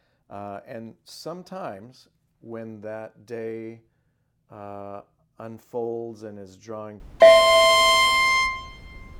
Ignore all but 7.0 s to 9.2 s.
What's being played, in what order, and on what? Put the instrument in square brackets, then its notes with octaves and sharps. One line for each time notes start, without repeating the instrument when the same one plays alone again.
[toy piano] E5 [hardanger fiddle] C6